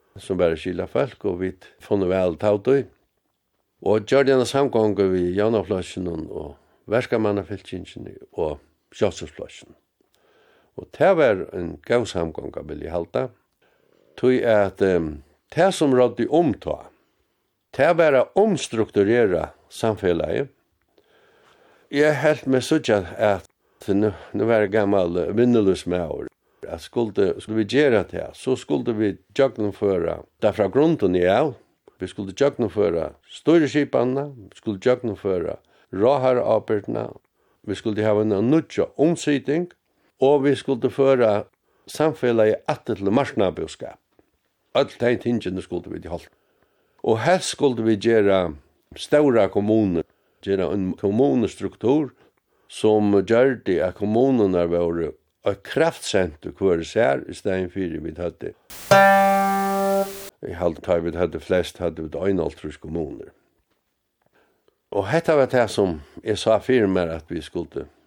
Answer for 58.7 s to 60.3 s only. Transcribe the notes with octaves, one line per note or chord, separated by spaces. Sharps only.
G3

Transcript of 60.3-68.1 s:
I halvt har vi hadde flest hadde vi øynaltrus kommuner. Og hetta var det som jeg sa fyrir meg at vi skulle